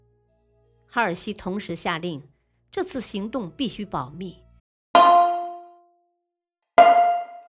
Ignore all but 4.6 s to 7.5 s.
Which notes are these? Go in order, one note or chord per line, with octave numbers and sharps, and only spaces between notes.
F4
F5